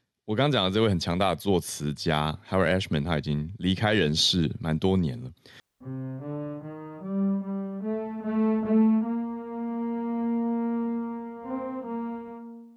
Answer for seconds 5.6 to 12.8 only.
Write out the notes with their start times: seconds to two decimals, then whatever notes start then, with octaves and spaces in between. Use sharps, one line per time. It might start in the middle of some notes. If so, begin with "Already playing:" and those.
5.83 C3
6.23 D3
6.63 D#3
7.04 G3
7.44 G3
7.84 A3
8.24 A3
8.65 A3
9.05 A#3
11.45 C4
11.86 A#3